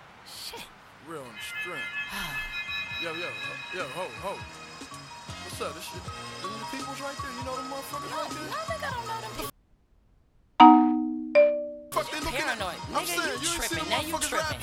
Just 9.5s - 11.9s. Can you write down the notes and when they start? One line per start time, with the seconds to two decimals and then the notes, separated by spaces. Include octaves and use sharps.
10.60 B3 D#4 F#5 G#5 A#5
11.35 D5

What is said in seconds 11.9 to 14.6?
fuck they You looking at? paranoid. I'm Nigga, saying, you you tripping. Now you ride tripping.